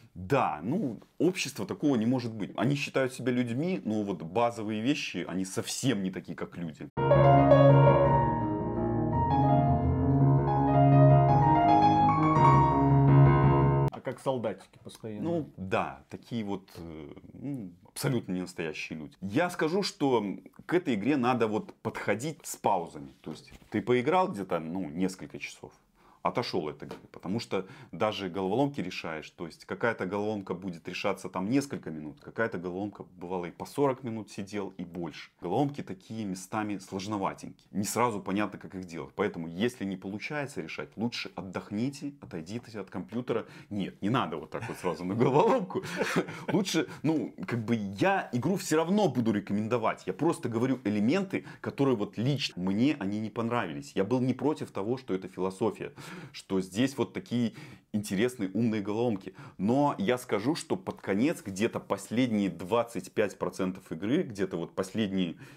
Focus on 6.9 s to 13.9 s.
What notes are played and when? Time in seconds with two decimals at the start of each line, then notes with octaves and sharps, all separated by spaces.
6.97 C#2 A#4
7.11 C#5
7.15 C#2
7.24 F5
7.32 C#3
7.37 D#5
7.51 C#3 C#5
7.69 C#2 A#4
7.82 A#4
7.86 C#2 C#5
8.05 A#1 A#5
8.23 D#3
8.41 G#2
8.59 A#1
8.76 A#1
8.94 D#3
9.12 F1 A#5
9.30 C#3 G#5
9.42 D#5
9.48 D#2 F5
9.66 F1
9.84 F1
10.02 C#3
10.20 C#2
10.38 C#2
10.47 G#5
10.56 C#3
10.67 D#5
10.74 C#3 F5
10.92 C#2 D#5
11.10 C#2 F5
11.28 G#1 G#5
11.42 D#3 A#5
11.55 F5
11.64 G#2 G#5
11.82 G#1 G#5
12.00 G#1
12.09 C#6
12.18 D#3
12.23 C#6
12.35 C#2 A#5
12.44 C#6
12.53 C#2 A#5
12.72 C#3
12.90 C#3
13.08 C#2
13.26 C#2
13.43 C#2
13.62 C#2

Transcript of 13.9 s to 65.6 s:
А как солдатики постоянно. Ну, да, такие вот э, ну, абсолютно не настоящие люди. Я скажу, что к этой игре надо вот подходить с паузами. То есть, ты поиграл где-то, ну, несколько часов отошел от игры. Потому что даже головоломки решаешь. То есть какая-то головоломка будет решаться там несколько минут. Какая-то головоломка бывало и по 40 минут сидел и больше. Головоломки такие местами сложноватенькие. Не сразу понятно, как их делать. Поэтому, если не получается решать, лучше отдохните, отойдите от компьютера. Нет, не надо вот так вот сразу на головоломку. Лучше, ну, как бы я игру все равно буду рекомендовать. Я просто говорю элементы, которые вот лично мне они не понравились. Я был не против того, что это философия что здесь вот такие интересные умные головоломки. Но я скажу, что под конец где-то последние 25% игры, где-то вот последние